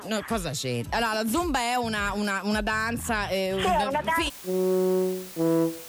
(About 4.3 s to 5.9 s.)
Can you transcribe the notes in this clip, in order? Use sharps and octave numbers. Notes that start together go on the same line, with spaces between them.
F#3
E3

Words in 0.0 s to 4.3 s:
no, cosa c'entra? Allora, la zumba è una, una, una danza, eh, Sì, è una danza che si